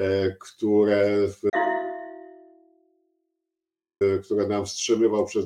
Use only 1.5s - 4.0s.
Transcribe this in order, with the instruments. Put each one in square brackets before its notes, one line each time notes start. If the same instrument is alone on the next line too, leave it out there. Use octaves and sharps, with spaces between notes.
[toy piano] E4 F#4 E5 F5